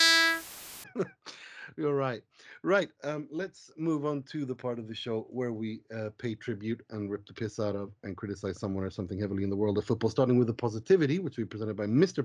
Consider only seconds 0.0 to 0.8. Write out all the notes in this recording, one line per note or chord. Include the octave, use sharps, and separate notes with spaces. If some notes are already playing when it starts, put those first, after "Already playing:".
Already playing: E4